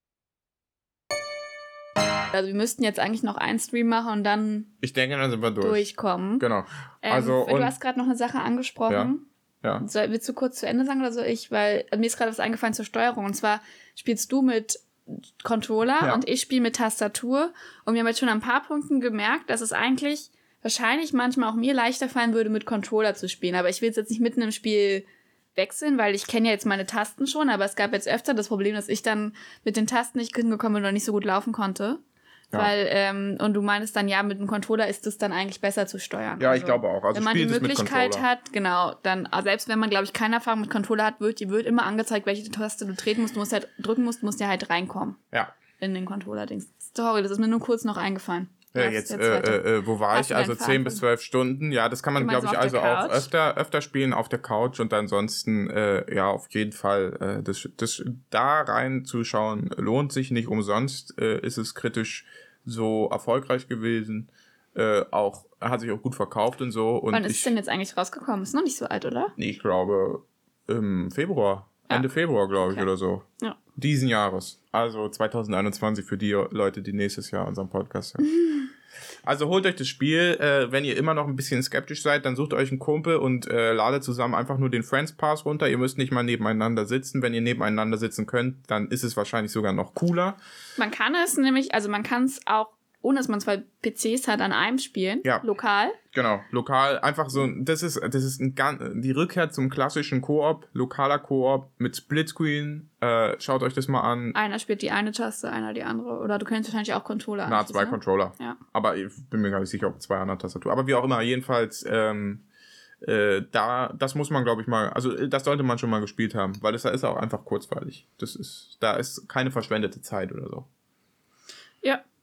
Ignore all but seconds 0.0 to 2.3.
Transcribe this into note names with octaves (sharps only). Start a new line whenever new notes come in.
D5 C#7
D#2 G#2 D#5 E6 C7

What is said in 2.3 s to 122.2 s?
Also wir müssten jetzt eigentlich noch einen Stream machen und dann Ich denke, dann sind wir durch. durchkommen. Genau. Ähm, also du und hast gerade noch eine Sache angesprochen. ja. Soll, willst du kurz zu Ende sagen oder so ich? Weil mir ist gerade was eingefallen zur Steuerung. Und zwar spielst du mit Controller Ja. und ich spiele mit Tastatur. Und wir haben jetzt schon an ein paar Punkten gemerkt, dass es eigentlich wahrscheinlich manchmal auch mir leichter fallen würde, mit Controller zu spielen. Aber ich will es jetzt nicht mitten im Spiel wechseln, weil ich kenne ja jetzt meine Tasten schon, aber es gab jetzt öfter das Problem, dass ich dann mit den Tasten nicht hingekommen bin oder nicht so gut laufen konnte. Ja. Weil, ähm, und du meinst dann, ja, mit dem Controller ist es dann eigentlich besser zu steuern. Ja, ich glaube auch. Also wenn man die Möglichkeit hat, genau, dann, also selbst wenn man, glaube ich, keine Erfahrung mit Controller hat, wird, die wird immer angezeigt, welche Taste du treten musst, du musst halt drücken musst, musst ja halt reinkommen Ja. in den Controller-Dings. Sorry, das ist mir nur kurz noch eingefallen. Ja, Was jetzt, weiter? äh, äh, wo war Hast ich? Also 10 bis? 12 Stunden. Ja, das kann man, glaube ich, also auch öfter, öfter spielen auf der Couch und ansonsten, äh, ja, auf jeden Fall, äh, das, das da reinzuschauen lohnt sich nicht umsonst, äh, ist es kritisch so erfolgreich gewesen. Äh, auch, hat sich auch gut verkauft und so. Und Wann ist ich, es denn jetzt eigentlich rausgekommen? Ist noch nicht so alt, oder? ich glaube, im Februar, Ja. Ende Februar, glaube ich, Okay. oder so. Ja. Diesen Jahres. Also 2021 für die Leute, die nächstes Jahr unseren Podcast hören. Also holt euch das Spiel. Äh, wenn ihr immer noch ein bisschen skeptisch seid, dann sucht euch einen Kumpel und äh, ladet zusammen einfach nur den Friends Pass runter. Ihr müsst nicht mal nebeneinander sitzen. Wenn ihr nebeneinander sitzen könnt, dann ist es wahrscheinlich sogar noch cooler. Man kann es nämlich, also man kann es auch, ohne dass man zwei PCs hat, an einem spielen. Ja. Lokal. Genau, lokal, einfach so, das ist, das ist ein die Rückkehr zum klassischen Koop, lokaler Koop mit Splitscreen. Äh, schaut euch das mal an. Einer spielt die eine Taste, einer die andere. Oder du könntest wahrscheinlich auch Controller Na, zwei ne? Controller. Ja. Aber ich bin mir gar nicht sicher, ob zwei andere Tastatur. Aber wie auch immer, jedenfalls, ähm, äh, da, das muss man, glaube ich, mal, also äh, das sollte man schon mal gespielt haben, weil das ist auch einfach kurzweilig. Das ist, da ist keine verschwendete Zeit oder so. Ja.